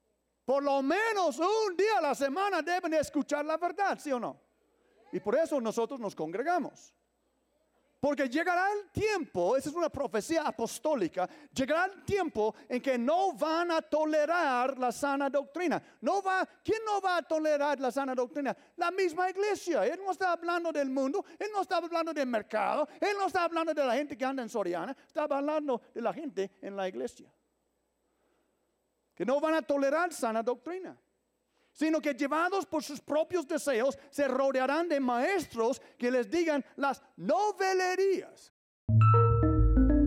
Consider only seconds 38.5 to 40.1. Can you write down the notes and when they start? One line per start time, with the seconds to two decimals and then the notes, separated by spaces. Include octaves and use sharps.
38.89 A2
39.01 E6
39.14 A#4
39.30 C#2
39.43 D#4
39.57 G#1
39.77 C4
39.90 D4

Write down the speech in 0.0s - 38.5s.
Por lo menos un día a la semana deben escuchar la verdad, ¿sí o no? Y por eso nosotros nos congregamos. Porque llegará el tiempo, esa es una profecía apostólica, llegará el tiempo en que no van a tolerar la sana doctrina. No va, ¿Quién no va a tolerar la sana doctrina? La misma iglesia. Él no está hablando del mundo, él no está hablando del mercado, él no está hablando de la gente que anda en Soriana, está hablando de la gente en la iglesia. Que no van a tolerar sana doctrina sino que llevados por sus propios deseos se rodearán de maestros que les digan las novelerías.